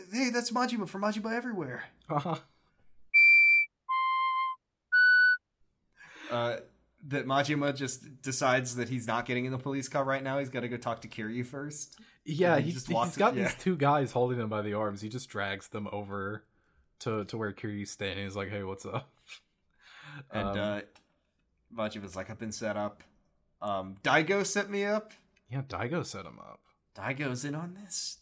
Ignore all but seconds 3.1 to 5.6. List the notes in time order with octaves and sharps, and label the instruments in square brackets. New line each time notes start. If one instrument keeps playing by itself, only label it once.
[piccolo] D7
C6
F#6